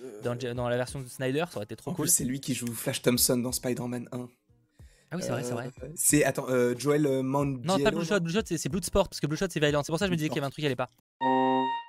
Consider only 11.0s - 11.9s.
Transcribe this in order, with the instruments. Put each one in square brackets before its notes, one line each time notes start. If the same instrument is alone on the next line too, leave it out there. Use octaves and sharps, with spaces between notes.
[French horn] C3 [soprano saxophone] A#5